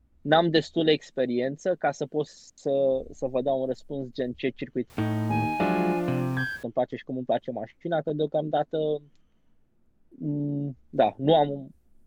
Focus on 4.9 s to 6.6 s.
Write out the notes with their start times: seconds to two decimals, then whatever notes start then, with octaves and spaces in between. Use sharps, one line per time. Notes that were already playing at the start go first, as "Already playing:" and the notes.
4.98 A2 D#4
5.29 D#2 G#5
5.60 F3 F#3 G#3 D4 F4 E5
6.08 C3
6.37 G6 G#6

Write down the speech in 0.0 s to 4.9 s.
n-am destul experiență ca să pot să, să vă dau un răspuns gen ce circuit